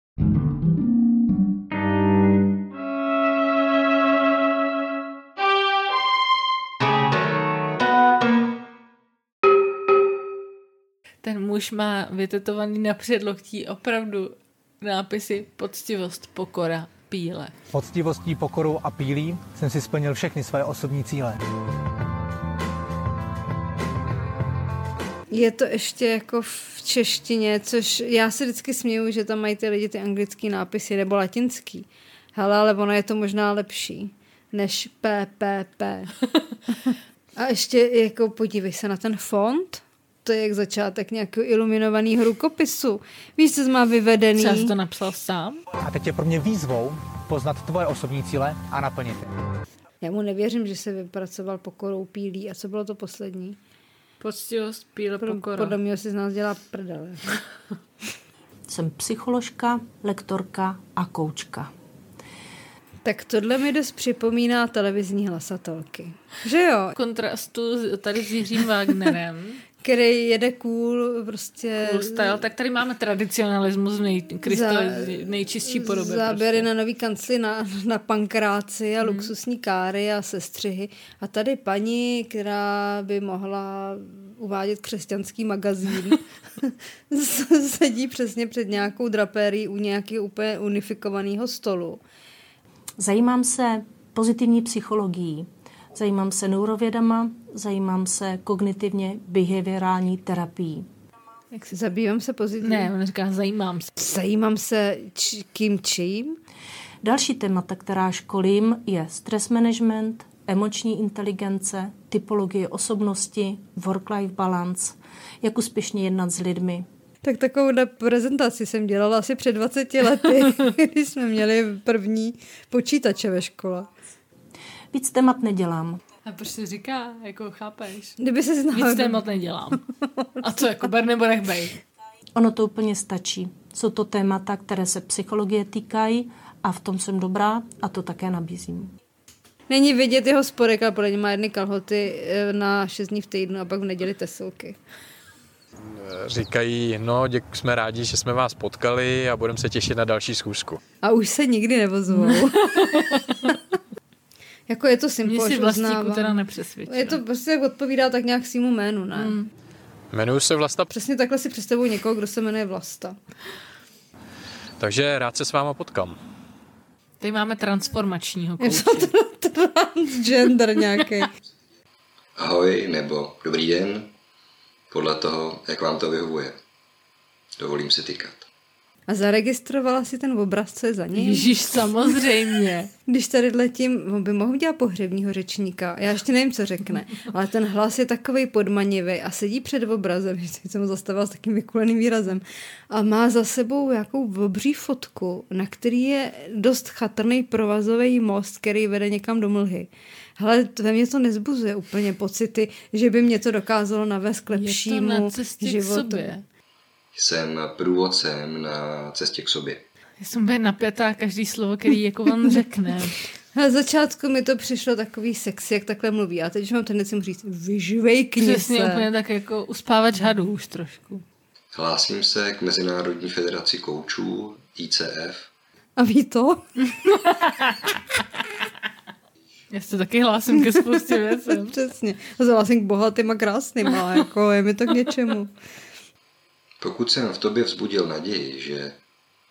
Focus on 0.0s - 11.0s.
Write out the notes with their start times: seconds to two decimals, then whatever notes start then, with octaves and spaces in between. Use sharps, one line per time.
0.18 G1 E2 G#2 B2
0.34 D#2 B2 D3
0.51 F1
0.62 E3 G3
0.77 A#3 C4 D4
1.29 F#3 G3 D4
1.72 G2 G3 D4 D#4
2.76 C#4 E5
5.38 G4
5.93 C6
6.80 C#3 A3 G4 G#4
7.12 D#3 F#3 A3
7.80 B3 F#4 F#5
8.21 A#3 B3
9.43 G4
9.88 G4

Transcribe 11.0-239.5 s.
ten muž má vytetovaný na předloktí opravdu nápisy poctivost, pokora, píle. Poctivostí, pokorou a pílí jsem si splnil všechny své osobní cíle. Je to ještě jako v češtině, což já si vždycky směju, že tam mají ty lidi ty anglický nápisy nebo latinský. Hele, ale ono je to možná lepší než PPP. A ještě jako podívej se na ten font, to je jak začátek nějakého iluminovaného rukopisu. Víš, co jsi má vyvedený? Třeba jsi to napsal sám? A teď je pro mě výzvou poznat tvoje osobní cíle a naplnit je. Já mu nevěřím, že se vypracoval pokorou pílí. A co bylo to poslední? Poctivost, píle, Pro- pokora. Podle mě si z nás dělá prdel. Jsem psycholožka, lektorka a koučka. Tak tohle mi dost připomíná televizní hlasatelky. Že jo? V kontrastu tady s Jiřím Wagnerem. Který jede cool, prostě... Cool style, tak tady máme tradicionalismus v nej, nejčistší podobě. Záběry prostě. na nový kancli na, na pankráci Hmm. a luxusní káry a sestřihy. A tady paní, která by mohla uvádět křesťanský magazín, sedí přesně před nějakou drapérií u nějakého úplně unifikovaného stolu. Zajímám se pozitivní psychologií, zajímám se neurovědama, zajímám se kognitivně behaviorální terapií. Jak se zabývám se pozitivně? Ne, on říká, zajímám se. Zajímám se č- kým čím? Další témata, která školím, je stress management, emoční inteligence, typologie osobnosti, work-life balance, jak úspěšně jednat s lidmi. Tak takovou prezentaci jsem dělala asi před 20 lety, když jsme měli první počítače ve škole. Víc témat nedělám. A proč si říká, jako chápeš? Kdyby se znala. Víc témat nedělám. A co, jako ber nebo nech bej? Ono to úplně stačí. Jsou to témata, které se psychologie týkají a v tom jsem dobrá a to také nabízím. Není vidět jeho spodek, ale podle něj má jedny kalhoty eh, na 6 dní v týdnu a pak v neděli tesilky. říkají, no děk, jsme rádi, že jsme vás potkali a budeme se těšit na další schůzku. A už se nikdy nevozvou. jako je to Mě simple, si že vlastníku teda nepřesvědčila. Je to prostě jak odpovídá tak nějak svýmu jménu, ne? Hmm. Jmenuji se Vlasta, Přesně takhle si představuji někoho, kdo se jmenuje Vlasta. takže rád se s váma potkám. Tady máme transformačního Je kouče. to transgender nějaký. Ahoj nebo dobrý den, podle toho, jak vám to vyhovuje. Dovolím si tykat. A zaregistrovala si ten obraz, co je za ním? Ježíš, samozřejmě. Když tady letím, on by mohl dělat pohřebního řečníka. Já ještě nevím, co řekne, ale ten hlas je takový podmanivý a sedí před obrazem, že jsem ho zastavila s takým vykuleným výrazem a má za sebou jakou obří fotku, na který je dost chatrný provazový most, který vede někam do mlhy. Hele, ve mně to nezbuzuje úplně pocity, že by mě to dokázalo navést k Je to lepšímu na cestě k životu. sobě. Jsem průvodcem na cestě k sobě. Já jsem úplně napjatá každý slovo, který jako vám řekne. Na začátku mi to přišlo takový sexy, jak takhle mluví. A teď už mám tendenci mu říct, vyžvejkni Přesně se. úplně tak jako uspávač hadů už trošku. Hlásím se k Mezinárodní federaci koučů ICF. A ví to? Já se taky hlásím ke spoustě věcem. Přesně. A zahlásím k bohatým a krásným, ale jako je mi to k něčemu. Pokud jsem v tobě vzbudil naději, že